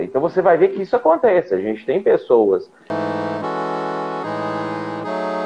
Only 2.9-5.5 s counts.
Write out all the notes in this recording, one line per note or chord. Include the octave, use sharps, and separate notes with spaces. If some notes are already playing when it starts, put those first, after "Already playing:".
Already playing: G#2 E3 A3 D#4
E3 G#3 C#4 F#4 A4
A2 E3 G#3 D#4 G#4
F#3 A3 D#4 G#4